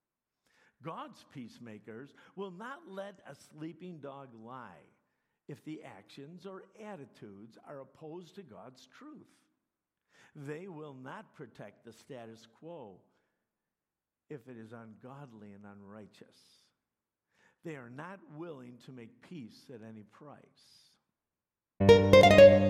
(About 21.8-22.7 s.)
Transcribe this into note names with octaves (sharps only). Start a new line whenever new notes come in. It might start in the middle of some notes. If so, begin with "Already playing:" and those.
Already playing: G2 G3
A#4
C5
F5
D#5
C#5